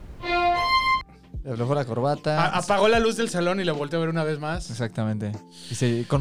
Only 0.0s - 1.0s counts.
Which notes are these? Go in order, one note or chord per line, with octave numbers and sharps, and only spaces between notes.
F4
C6